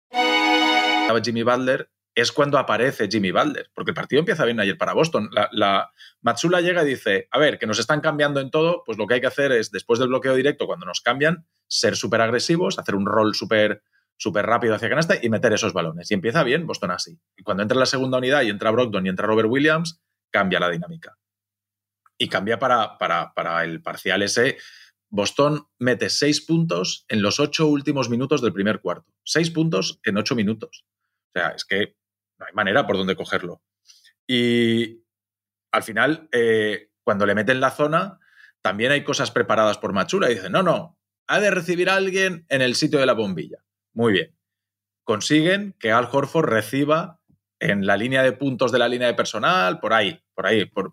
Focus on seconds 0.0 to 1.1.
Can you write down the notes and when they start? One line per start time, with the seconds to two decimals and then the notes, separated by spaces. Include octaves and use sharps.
0.14 B3 D#4 G#4 F#5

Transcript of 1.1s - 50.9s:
a Jimmy Butler, es cuando aparece Jimmy Butler, porque el partido empieza bien ayer para Boston. La, la, Matsula llega y dice, a ver, que nos están cambiando en todo, pues lo que hay que hacer es, después del bloqueo directo, cuando nos cambian, ser súper agresivos, hacer un rol súper súper rápido hacia canasta y meter esos balones. Y empieza bien Boston así. Y cuando entra la segunda unidad y entra Brogdon y entra Robert Williams, cambia la dinámica. Y cambia para, para, para el parcial ese Boston mete seis puntos en los ocho últimos minutos del primer cuarto. Seis puntos en ocho minutos. O sea, es que no hay manera por donde cogerlo. Y al final, eh, cuando le meten la zona, también hay cosas preparadas por Machula. Y dicen, no, no, ha de recibir a alguien en el sitio de la bombilla. Muy bien. Consiguen que Al Horford reciba en la línea de puntos de la línea de personal, por ahí, por ahí, por,